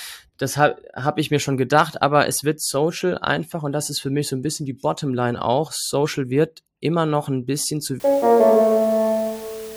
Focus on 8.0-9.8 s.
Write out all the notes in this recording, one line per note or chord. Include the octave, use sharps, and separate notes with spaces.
C#4
A#3
A3
A3